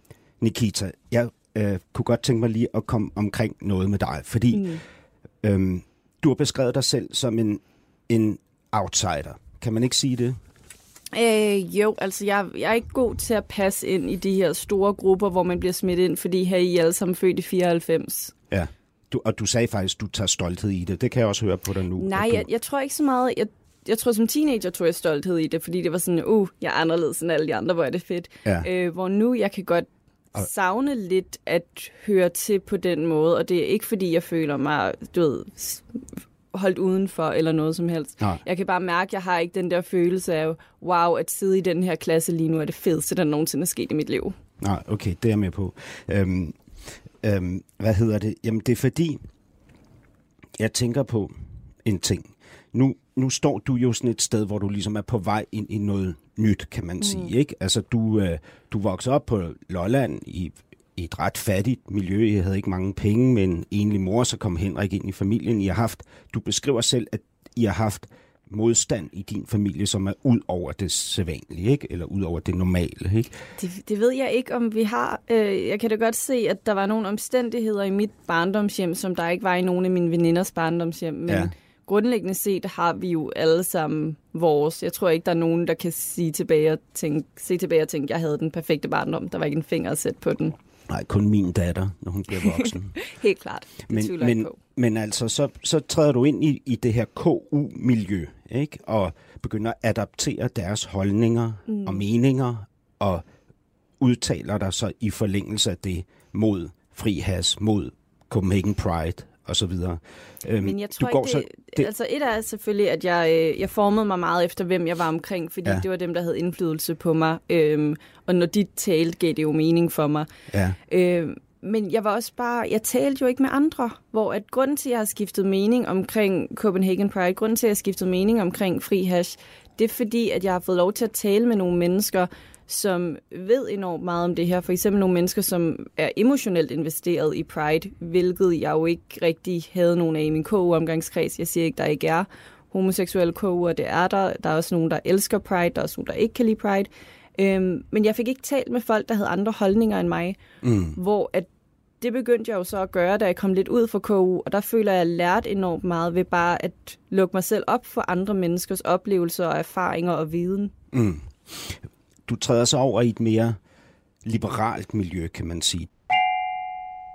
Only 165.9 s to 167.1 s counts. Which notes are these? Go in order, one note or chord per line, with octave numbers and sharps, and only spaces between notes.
F#5 G#5 C7 D7 F7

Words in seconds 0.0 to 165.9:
Nikita, jeg øh, kunne godt tænke mig lige at komme omkring noget med dig, fordi mm. øhm, du har beskrevet dig selv som en, en outsider. Kan man ikke sige det? Øh, jo, altså jeg, jeg er ikke god til at passe ind i de her store grupper, hvor man bliver smidt ind, fordi her er I alle sammen født i 94. Ja. Du, og du sagde faktisk, du tager stolthed i det. Det kan jeg også høre på dig nu. Nej, du, jeg, jeg tror ikke så meget. Jeg, jeg tror som teenager tog jeg stolthed i det, fordi det var sådan, uh, jeg er anderledes end alle de andre, hvor er det fedt. Ja. Øh, hvor nu jeg kan godt Og- savne lidt at høre til på den måde, og det er ikke fordi, jeg føler mig, du ved, holdt udenfor eller noget som helst. Nej. Jeg kan bare mærke, at jeg har ikke den der følelse af, wow, at sidde i den her klasse lige nu er det fedeste, der nogensinde er sket i mit liv. Nej, okay, det er jeg med på. Øhm, øhm, hvad hedder det? Jamen, det er fordi, jeg tænker på en ting. Nu, nu står du jo sådan et sted, hvor du ligesom er på vej ind i noget nyt, kan man mm. sige. Ikke? Altså, du, øh, du voksede op på Lolland i, i et ret fattigt miljø. I havde ikke mange penge, men enlig mor, så kom Henrik ind i familien. I har haft, du beskriver selv, at I har haft modstand i din familie, som er ud over det sædvanlige, ikke? eller ud over det normale. Ikke? Det, det ved jeg ikke, om vi har. Øh, jeg kan da godt se, at der var nogle omstændigheder i mit barndomshjem, som der ikke var i nogle af mine veninders barndomshjem. Men Ja. grundlæggende set har vi jo alle sammen vores. Jeg tror ikke, der er nogen, der kan sige tilbage og tænke, se tilbage og tænke, jeg havde den perfekte barndom. Der var ikke en finger at sætte på den. Nej, kun min datter, når hun bliver voksen. Helt klart. Det men, tvivler men, på. men altså, så, så træder du ind i, i det her KU-miljø, ikke? Og begynder at adaptere deres holdninger mm. og meninger, og udtaler dig så i forlængelse af det mod fri has, mod Copenhagen Pride og så videre. Øhm, Men jeg tror du går ikke, så, det, det- det... Altså et er selvfølgelig, at jeg, øh, jeg formede mig meget efter, hvem jeg var omkring, fordi Ja. det var dem, der havde indflydelse på mig. Øhm, og når de talte, gav det jo mening for mig. Ja, Øh, men jeg var også bare, jeg talte jo ikke med andre, hvor at grunden til, at jeg har skiftet mening omkring Copenhagen Pride, grunden til, at jeg har skiftet mening omkring fri hash, det er fordi, at jeg har fået lov til at tale med nogle mennesker, som ved enormt meget om det her. For eksempel nogle mennesker, som er emotionelt investeret i Pride, hvilket jeg jo ikke rigtig havde nogen af i min KU-omgangskreds. Jeg siger ikke, der ikke er homoseksuelle KU'er, det er der. Der er også nogen, der elsker Pride, der er også nogen, der ikke kan lide Pride. Øhm, men jeg fik ikke talt med folk, der havde andre holdninger end mig, mm. hvor at det begyndte jeg jo så at gøre, da jeg kom lidt ud fra KU, og der føler jeg, at jeg lærte enormt meget ved bare at lukke mig selv op for andre menneskers oplevelser og erfaringer og viden. Du træder så over i et mere liberalt miljø, kan man sige.